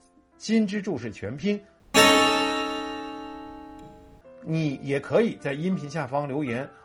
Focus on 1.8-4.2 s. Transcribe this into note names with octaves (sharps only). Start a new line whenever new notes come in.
C#4 D#4 A4 A5 A#5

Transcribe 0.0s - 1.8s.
新之助是全拼。